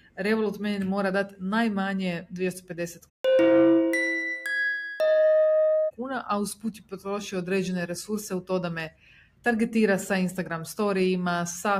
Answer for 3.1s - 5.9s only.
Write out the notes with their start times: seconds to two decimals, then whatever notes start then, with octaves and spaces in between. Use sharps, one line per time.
3.24 C5
3.39 E4
3.93 B6
4.46 G#6
5.00 D#5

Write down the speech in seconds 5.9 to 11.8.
kuna, a usput je potroši određene resurse u to da me targetira sa Instagram storyima, sa